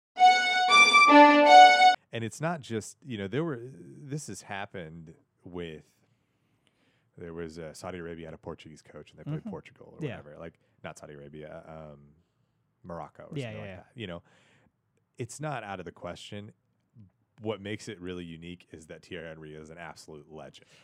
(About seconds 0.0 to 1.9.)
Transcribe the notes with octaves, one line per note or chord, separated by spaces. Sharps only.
F#5
D6
D4
F#5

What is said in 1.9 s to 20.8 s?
and it's not just you know there were this has happened with there was uh, saudi arabia had a portuguese coach and they played portugal or Mm-hmm. Yeah. whatever like not saudi arabia um, morocco or Yeah, something yeah, like yeah. that you know it's not out of the question what makes it really unique is that Thierry Henry is an absolute legend.